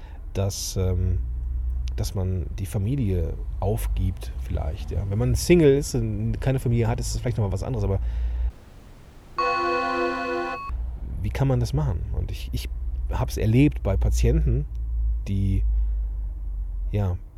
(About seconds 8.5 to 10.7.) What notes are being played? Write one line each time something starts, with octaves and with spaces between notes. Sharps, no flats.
C4 F4 B4 C#6